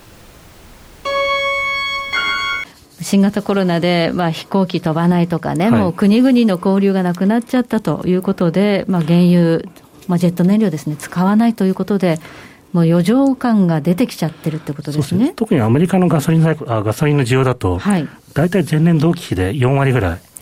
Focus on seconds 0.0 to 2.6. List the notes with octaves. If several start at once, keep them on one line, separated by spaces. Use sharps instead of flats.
C#5 C#6
C#6 F6 F#6 C7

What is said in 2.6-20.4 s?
新型コロナで、まあ、飛行機飛ばないとかね、はい、もう国々の交流がなくなっちゃったということで、まあ、原油、まあ、ジェット燃料ですね、使わないということで、もう余剰感が出てきちゃってるってことですね。す特にアメリカのガソリンあガソリンの需要だと、はい、大体前年同期比で4割ぐらい。